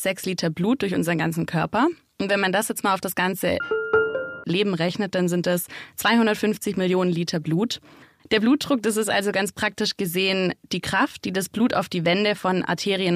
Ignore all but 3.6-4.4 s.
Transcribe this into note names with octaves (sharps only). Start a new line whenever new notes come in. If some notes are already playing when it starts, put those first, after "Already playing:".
Already playing: F6
A4
A4 F6
C5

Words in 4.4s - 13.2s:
Leben rechnet, dann sind es 250 Millionen Liter Blut. Der Blutdruck, das ist also ganz praktisch gesehen die Kraft, die das Blut auf die Wände von Arterien